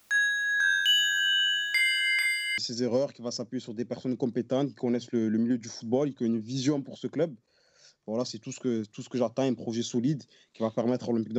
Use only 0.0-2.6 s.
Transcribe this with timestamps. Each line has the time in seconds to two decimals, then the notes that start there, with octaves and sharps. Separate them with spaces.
0.11 G#6
0.60 G6
0.86 F#7
1.74 C7
2.19 C7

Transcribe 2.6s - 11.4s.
erreurs qu'il va s'appuyer sur des personnes compétentes qui connaissent le, le, milieu du football, qui ont une vision pour ce club. Voilà, c'est tout ce que, j'attends, un projet solide qui va permettre à l'Olympique de